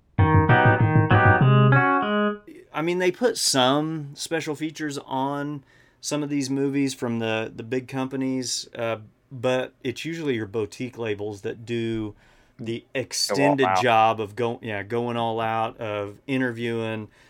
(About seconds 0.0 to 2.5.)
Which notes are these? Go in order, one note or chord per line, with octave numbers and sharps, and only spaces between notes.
F#2 D#3
F#2
A#2 F#3 B3 D#4 G4
A2
A2 D#3
A2
G#2 F#3 B3 D#4 G4
G2
C3 G#3
C#4 F#4
G#3